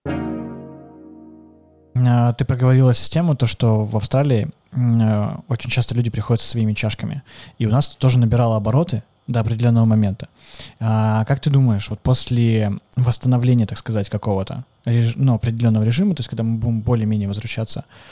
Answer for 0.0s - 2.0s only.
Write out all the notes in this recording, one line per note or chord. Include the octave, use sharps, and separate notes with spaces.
E2 C#3 F#3 A#3 D#4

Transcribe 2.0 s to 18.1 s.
ты проговорила систему, то, что в Австралии очень часто люди приходят со своими чашками. И у нас тоже набирало обороты до определенного момента. А, как ты думаешь, вот после восстановления, так сказать, какого-то ну, определенного режима, то есть когда мы будем более-менее возвращаться